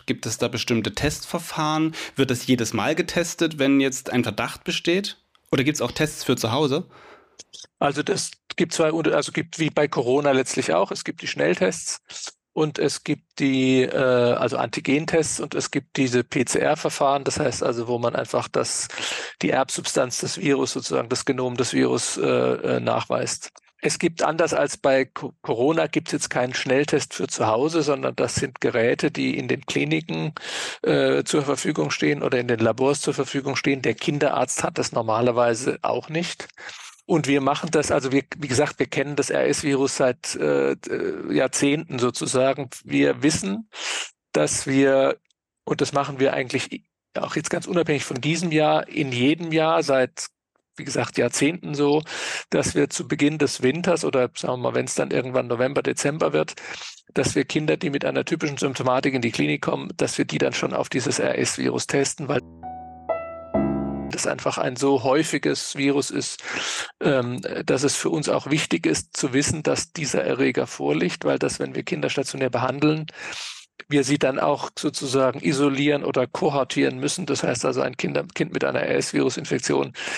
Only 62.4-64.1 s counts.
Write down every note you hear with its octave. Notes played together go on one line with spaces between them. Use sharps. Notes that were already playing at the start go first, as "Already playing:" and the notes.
Already playing: E2
F#5
E5
C#2 C#3 E3 E5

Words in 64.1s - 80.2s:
das einfach ein so häufiges Virus ist, ähm, dass es für uns auch wichtig ist zu wissen, dass dieser Erreger vorliegt, weil das, wenn wir Kinder stationär behandeln, wir sie dann auch sozusagen isolieren oder kohortieren müssen. Das heißt also, ein kind, kind mit einer RS-Virus-Infektion